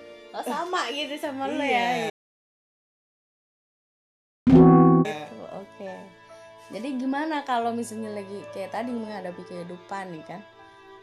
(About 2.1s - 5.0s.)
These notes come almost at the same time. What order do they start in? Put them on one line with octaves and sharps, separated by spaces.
B3 C4 E3 F#4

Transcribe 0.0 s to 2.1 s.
Oh sama gitu sama lo ya Iya.